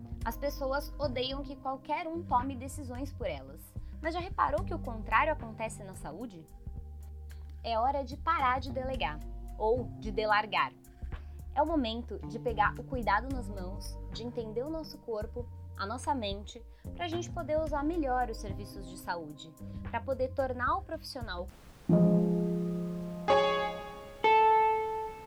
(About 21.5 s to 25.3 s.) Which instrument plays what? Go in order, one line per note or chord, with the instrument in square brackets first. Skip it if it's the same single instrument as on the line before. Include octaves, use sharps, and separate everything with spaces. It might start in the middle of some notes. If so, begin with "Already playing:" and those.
[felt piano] F3 G#3 D#5
[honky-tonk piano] G#4 C#5 G#5
[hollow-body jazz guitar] A4